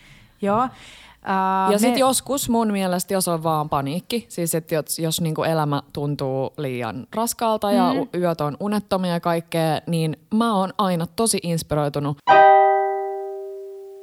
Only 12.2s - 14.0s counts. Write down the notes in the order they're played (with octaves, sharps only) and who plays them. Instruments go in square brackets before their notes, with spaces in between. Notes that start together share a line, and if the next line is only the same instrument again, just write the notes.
[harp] G4 D#5 G5 B5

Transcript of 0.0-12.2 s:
Joo. Uh, Ja sitten joskus mun mielestä, jos on vaan paniikki, siis että jos, jos niinku elämä tuntuu liian raskaalta ja mm. yöt on unettomia ja kaikkea, niin mä oon aina tosi inspiroitunut